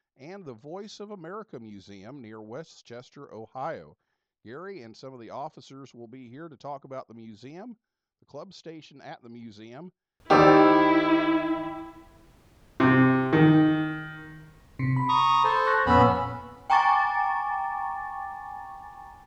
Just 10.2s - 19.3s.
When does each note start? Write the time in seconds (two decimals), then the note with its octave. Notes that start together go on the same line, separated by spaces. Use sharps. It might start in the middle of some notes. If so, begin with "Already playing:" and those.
10.30 D#3 E4 G4 C5 D5 G5 D6 E6
12.80 C3
13.33 D#3
14.79 C3
14.96 B5
15.09 A#5 C#6 D#6
15.44 A4 C5
15.66 C#6 F#6 A#6
15.86 F2 A#2 B3 C#4 B5 E6
16.70 G5 G#5 A#5 C#6 D6 A6